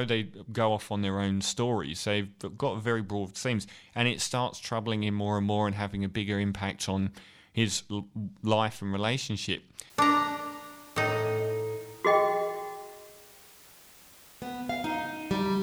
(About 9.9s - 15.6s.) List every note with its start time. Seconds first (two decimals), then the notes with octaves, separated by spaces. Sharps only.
9.98 D4 A#5
10.96 A2 D#4
12.05 F#4 G#4 D#5 G5
14.42 B3
14.69 F5
14.84 D#4
15.31 G3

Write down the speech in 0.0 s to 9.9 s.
they go off on their own stories, they've got very broad themes, and it starts troubling him more and more and having a bigger impact on his life and relationship.